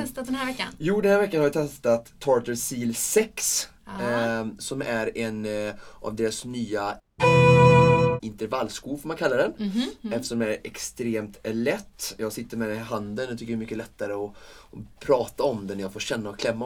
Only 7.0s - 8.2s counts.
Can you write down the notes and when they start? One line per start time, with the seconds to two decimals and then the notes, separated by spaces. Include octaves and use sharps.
7.19 F1 B2 E3 B4